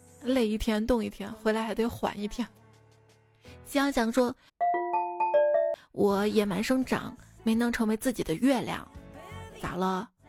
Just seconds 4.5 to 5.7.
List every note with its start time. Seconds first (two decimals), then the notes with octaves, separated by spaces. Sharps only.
4.61 F5
4.74 F4
4.93 A5
5.20 A5
5.34 D5
5.54 E5